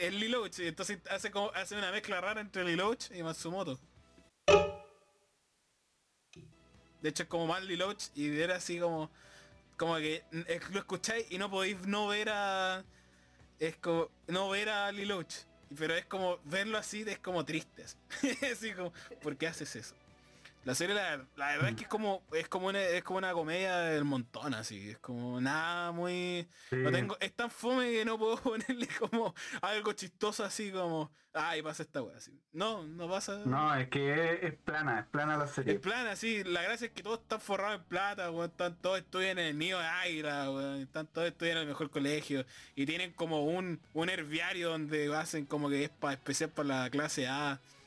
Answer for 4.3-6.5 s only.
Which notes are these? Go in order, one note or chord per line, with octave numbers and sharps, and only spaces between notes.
G#4 A4 D5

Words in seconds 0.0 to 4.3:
Es Liloach, y entonces hace como hace una mezcla rara entre Liloach y Matsumoto.